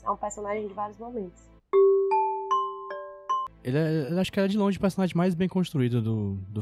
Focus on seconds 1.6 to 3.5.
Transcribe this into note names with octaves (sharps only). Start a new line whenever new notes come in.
G4
A5
C6
D5
C6